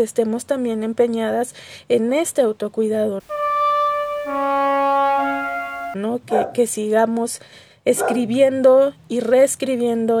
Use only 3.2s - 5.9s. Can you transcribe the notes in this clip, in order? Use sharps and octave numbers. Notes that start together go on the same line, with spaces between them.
D5
C#4
F5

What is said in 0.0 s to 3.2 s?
estemos también empeñadas en este autocuidado,